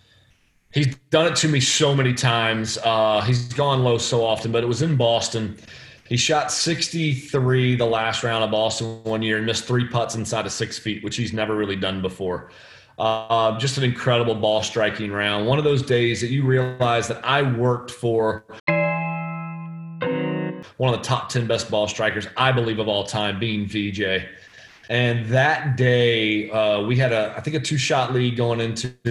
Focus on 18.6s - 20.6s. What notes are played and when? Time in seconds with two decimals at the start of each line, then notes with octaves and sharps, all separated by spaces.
18.68 E3 D5 E5 G#5 C6
20.02 D#3 F#3 C4 B4 C5